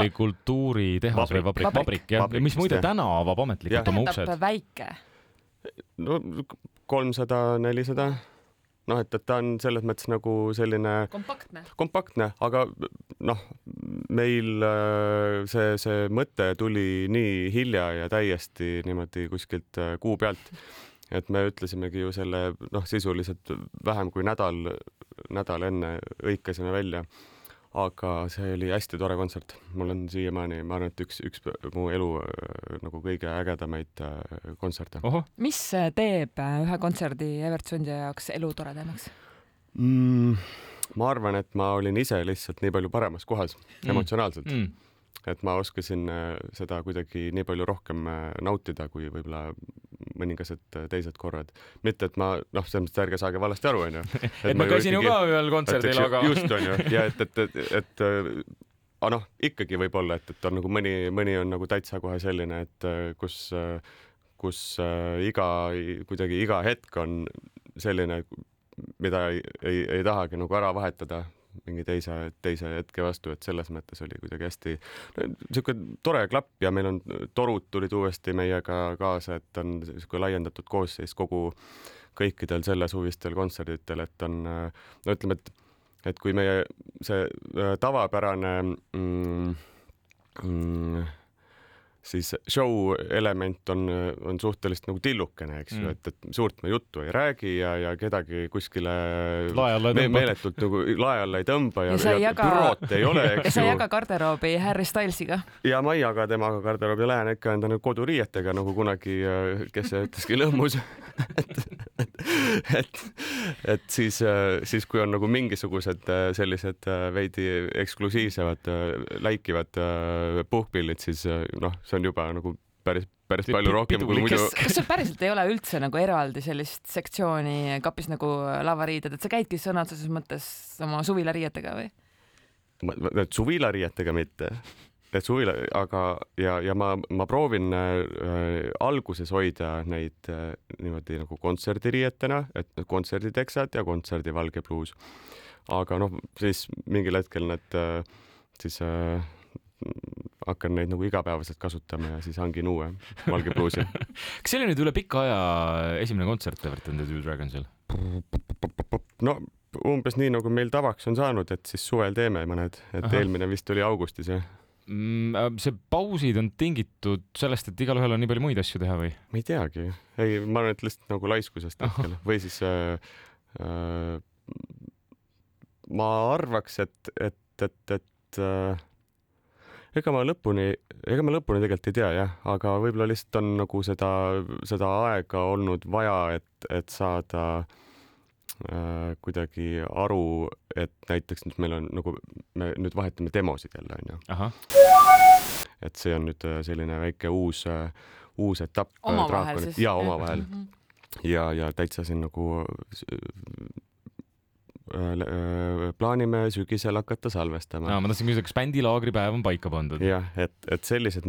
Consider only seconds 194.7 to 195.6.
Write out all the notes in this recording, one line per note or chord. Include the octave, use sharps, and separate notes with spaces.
C#5
F#5
D6
F#5
F#5